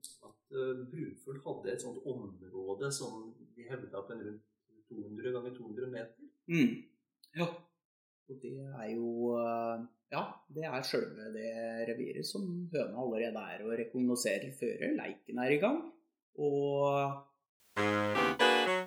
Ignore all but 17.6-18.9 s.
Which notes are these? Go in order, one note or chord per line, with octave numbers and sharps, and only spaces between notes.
G#2
D#2 C#3 E3 B3 C4 G4
A#3 D4 F#4 G#4 B4
F#3